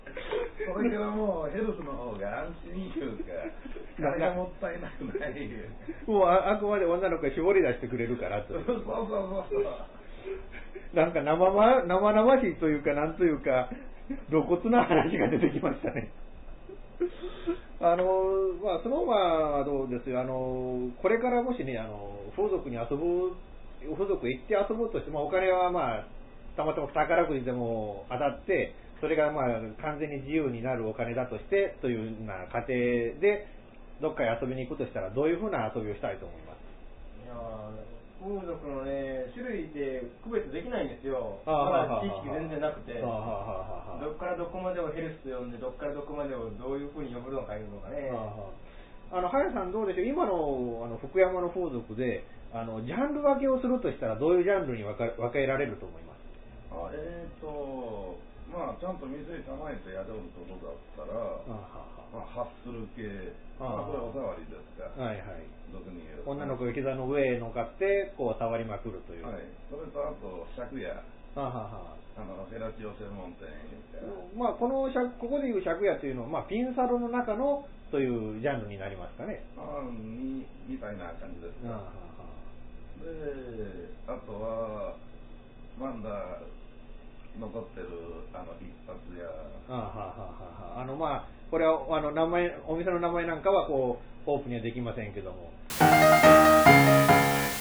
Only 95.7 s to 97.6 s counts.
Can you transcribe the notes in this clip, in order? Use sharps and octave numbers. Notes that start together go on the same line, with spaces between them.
D#2 D#3 F#5
F5
D#5
F5
D#2 D#3 D#5
D#5
C#2 C#3 F5
D#5
C#2 C#3 F5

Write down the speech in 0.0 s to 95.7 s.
それからもうヘルスの方が安心いう か、金がもったいなくない。もうあ、あくまで女の子が絞り出してくれるからと。そうそうそうそう。なんか生ま、生々しいというか、なんというか、露骨な話が出てきましたね。あの、まあ、スノーマンはどうですよ、あの、これからもしね、あの、風俗に遊ぶ、風俗へ行って遊ぼうとして、まあ、お金はまあ、たまたま宝くじでも当たって、それがまあ、完全に自由になるお金だとして、というような過程で、どっかへ遊びに行くとしたら、どういうふうな遊びをしたいと思います？いやー風俗のね、種類で区別できないんですよ。ああまだ知識全然なくて。どっからどこまでをヘルスと呼んで、どっからどこまでをどういうふうに呼ぶのかいうのかね。あの、早さんどうでしょう？今のあの福山の風俗で、あの、ジャンル分けをするとしたらどういうジャンルに分か分けられると思います？あえーと、まあ、ちゃんと店構えてやるとこだったら、まあ、ハッスル系、ああまあ、これお触りですか、はいはい。俗に言うと女の子が膝の上へ乗っかって、こう触りまくるという。はい、それとあと、借家、はあはあは。ああのフェラチオ専門店まあ、この借、ここでいう借家というのは、まあ、ピンサロの中のというジャンルになりますかね。まあ、みみたいな感じですか。で、あとは、まだ残ってるあの一発屋、あはあはあはああの、まあ、これは、あの、名前、お店の名前なんかは、こう、オープンにはできませんけども、